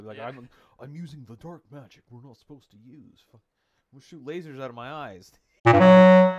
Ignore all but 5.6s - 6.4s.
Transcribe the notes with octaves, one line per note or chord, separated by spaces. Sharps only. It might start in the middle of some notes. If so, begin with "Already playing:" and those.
A#2
G2
F#3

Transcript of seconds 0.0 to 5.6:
Like Yeah. I'm I'm using the dark magic we're not supposed to use. Fuck. We'll shoot lasers out of my eyes.